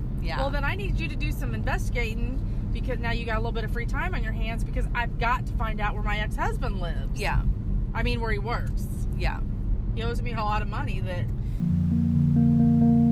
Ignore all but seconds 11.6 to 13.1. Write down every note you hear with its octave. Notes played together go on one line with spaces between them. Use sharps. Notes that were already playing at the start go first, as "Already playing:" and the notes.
Already playing: D3 F3 A#3
F2
A#3
D3
A#3
A#3
A#3